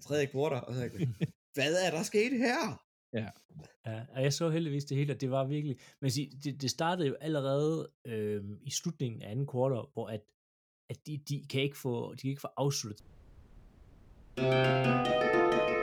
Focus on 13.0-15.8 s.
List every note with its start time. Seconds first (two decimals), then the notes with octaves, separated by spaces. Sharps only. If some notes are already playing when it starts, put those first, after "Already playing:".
14.37 C3
14.52 G5
14.64 F5
14.84 B3
15.05 D#5
15.21 A4
15.33 F4
15.52 D#5
15.68 A4